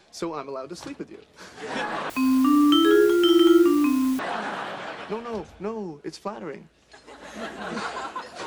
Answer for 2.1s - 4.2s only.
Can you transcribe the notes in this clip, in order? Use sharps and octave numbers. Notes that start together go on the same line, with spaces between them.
C4
D4
E4
G#4
F4
F4
E4
F4
E4
F4
D4
C4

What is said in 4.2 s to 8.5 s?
no, no, no, it's flattering.